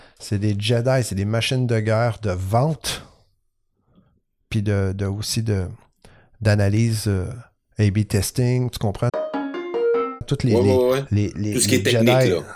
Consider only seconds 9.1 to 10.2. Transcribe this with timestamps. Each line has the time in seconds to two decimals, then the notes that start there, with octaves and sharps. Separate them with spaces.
9.14 D#5
9.34 C#4
9.54 F4
9.74 A#4
9.94 C4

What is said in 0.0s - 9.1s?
c'est des Jedi, c'est des machines de guerre de vente, puis de, de aussi de, d'analyse euh, A-B testing, tu comprends?